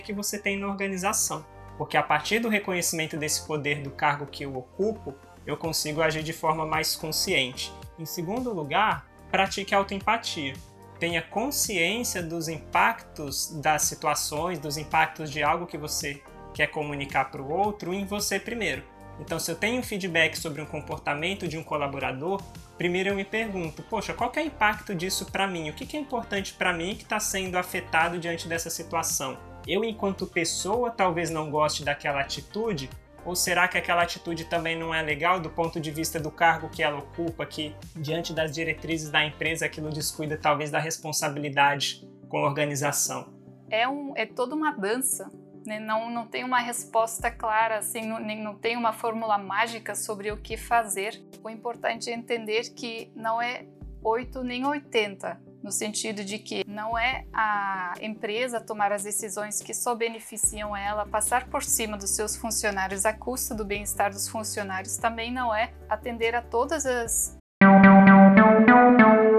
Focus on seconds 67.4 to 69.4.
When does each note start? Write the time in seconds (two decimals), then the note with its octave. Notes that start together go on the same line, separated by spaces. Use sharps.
67.61 G3
67.83 G3
68.07 G3
68.37 A3
68.68 B3
68.99 A3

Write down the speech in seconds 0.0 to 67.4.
que você tem na organização. porque a partir do reconhecimento desse poder do cargo que eu ocupo, eu consigo agir de forma mais consciente. Em segundo lugar, pratique autoempatia. Tenha consciência dos impactos das situações, dos impactos de algo que você quer comunicar para o outro em você primeiro. Então, se eu tenho um feedback sobre um comportamento de um colaborador, primeiro eu me pergunto, poxa, qual é o impacto disso para mim? O que é importante para mim que está sendo afetado diante dessa situação? Eu, enquanto pessoa, talvez não goste daquela atitude, ou será que aquela atitude também não é legal do ponto de vista do cargo que ela ocupa, que diante das diretrizes da empresa aquilo descuida talvez da responsabilidade com a organização? É, um, é toda uma dança né? Não, não tem uma resposta clara, assim, não, nem, não tem uma fórmula mágica sobre o que fazer. O importante é entender que não é 8 nem 80, no sentido de que não é a empresa tomar as decisões que só beneficiam ela, passar por cima dos seus funcionários à custa do bem-estar dos funcionários, também não é atender a todas as